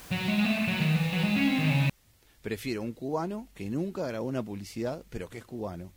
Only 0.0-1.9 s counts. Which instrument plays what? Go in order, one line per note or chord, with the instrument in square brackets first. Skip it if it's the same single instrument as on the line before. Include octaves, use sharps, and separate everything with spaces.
[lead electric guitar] F#3
G#3
A3
F#3
D#3
E3
F#3
G#3
C#4
C4
D#3
C#3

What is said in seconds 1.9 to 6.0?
Prefiero un cubano que nunca grabó una publicidad, pero que es cubano.